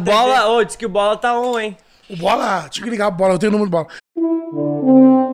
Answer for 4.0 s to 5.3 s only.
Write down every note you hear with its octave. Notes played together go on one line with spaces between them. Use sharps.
E4
D3
C4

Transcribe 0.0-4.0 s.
bola, ô, disse que o bola tá on, hein? O bola, tinha que ligar pro bola, eu tenho o número do bola.